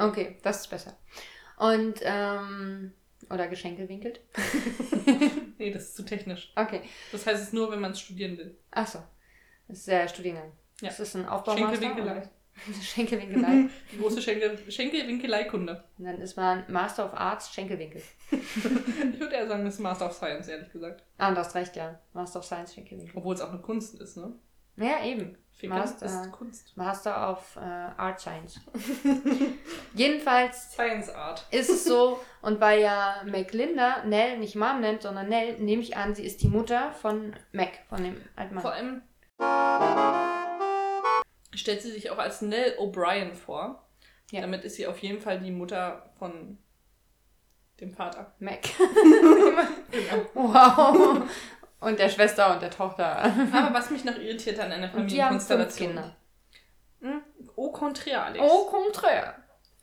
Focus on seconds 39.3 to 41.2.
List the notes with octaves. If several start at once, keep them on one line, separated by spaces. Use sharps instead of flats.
A#3 C#4 F4 A#4
D#3 G#3 A#3 E4 G4
A3 C#4 E4 G#4
F4
G4
A4 B4 C#6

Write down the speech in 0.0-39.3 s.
Okay, das ist besser. Und, ähm, oder geschenkelwinkelt. Nee, das ist zu technisch. Okay. Das heißt es nur, wenn man es studieren will. Ach so. Das ist der Studiengang. Ja. Das ist ein Aufbaumaster. Schenkelwinkelei. Schenkelwinkelei. Die große Schenkel Schenkelwinkelei-Kunde. Und dann ist man Master of Arts Schenkelwinkel. Ich würde eher sagen, das ist Master of Science, ehrlich gesagt. Ah, du hast recht, ja. Master of Science Schenkelwinkel. Obwohl es auch eine Kunst ist, ne? Naja, eben. Master- ist Kunst. Master of äh, Art Science. Jedenfalls Science Art. ist es so, und weil ja McLinda Nell nicht Mom nennt, sondern Nell, nehme ich an, sie ist die Mutter von Mac, von dem alten Mann. Vor allem